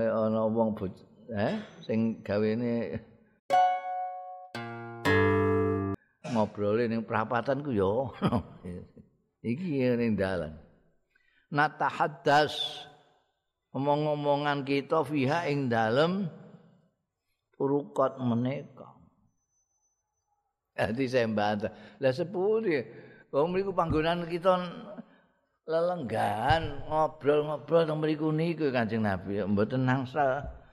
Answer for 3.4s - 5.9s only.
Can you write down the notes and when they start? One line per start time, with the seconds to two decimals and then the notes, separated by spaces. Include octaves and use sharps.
3.50 C#5 F#5
4.55 A#2
5.05 G2 A4